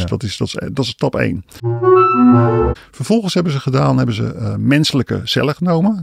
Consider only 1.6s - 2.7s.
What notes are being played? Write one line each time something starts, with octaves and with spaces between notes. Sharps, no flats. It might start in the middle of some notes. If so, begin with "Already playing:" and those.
A#2
F#4
E6
B3
A#2
A4
C#2